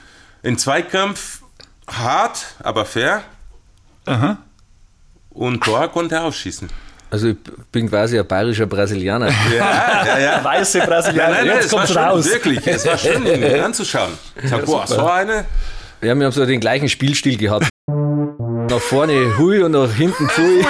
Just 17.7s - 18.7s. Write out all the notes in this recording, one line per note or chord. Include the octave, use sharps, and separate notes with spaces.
D3
A#2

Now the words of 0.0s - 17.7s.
In Zweikampf hart, aber fair. Aha. Und Tor konnte er aufschießen. Also ich bin quasi ein bayerischer Brasilianer. Ja, ja, ja. Weiße Brasilianer. Nein, nein, Jetzt kommt raus. Wirklich, es war schön, ihn anzuschauen. Ich sag, boah, so eine. Ja, wir haben so den gleichen Spielstil gehabt.